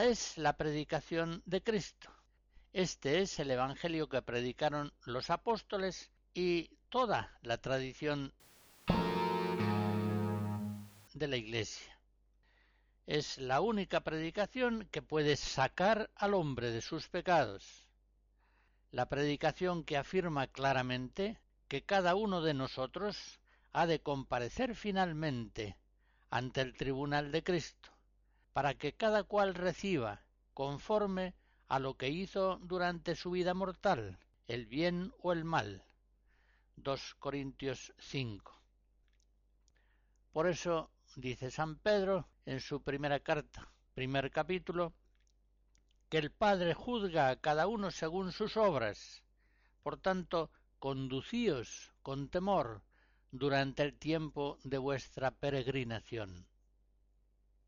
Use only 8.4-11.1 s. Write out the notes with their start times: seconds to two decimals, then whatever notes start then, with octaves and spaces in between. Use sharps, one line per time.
8.90 F3 F#3 A3 A#4
9.59 G#2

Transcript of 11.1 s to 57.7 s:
de la Iglesia. Es la única predicación que puede sacar al hombre de sus pecados. La predicación que afirma claramente que cada uno de nosotros ha de comparecer finalmente ante el tribunal de Cristo, para que cada cual reciba, conforme a lo que hizo durante su vida mortal, el bien o el mal. 2 Corintios 5. Por eso dice San Pedro en su primera carta, primer capítulo, que el Padre juzga a cada uno según sus obras. Por tanto, conducíos con temor durante el tiempo de vuestra peregrinación.